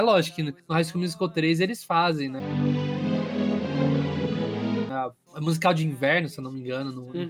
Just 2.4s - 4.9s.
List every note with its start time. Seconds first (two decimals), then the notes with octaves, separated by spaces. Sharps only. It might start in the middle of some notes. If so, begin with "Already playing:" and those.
Already playing: G2 D3 G3 B3
2.59 B4
2.90 G2 E3 G#3 B3 C5
3.22 C#5
3.53 F2 D3 G3 A#3 C#4 C5
3.85 B4
4.17 A2 E3 G#3 B3
4.48 A#4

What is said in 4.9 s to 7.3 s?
A, a musical de inverno, se eu não me engano, no, Uhum.